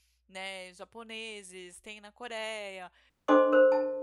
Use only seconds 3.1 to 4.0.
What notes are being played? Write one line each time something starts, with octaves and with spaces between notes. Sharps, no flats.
D4 A4 C5 D#5 C6 D6
A#4 C5
A5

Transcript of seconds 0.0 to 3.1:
né? Japoneses, tem na Coreia.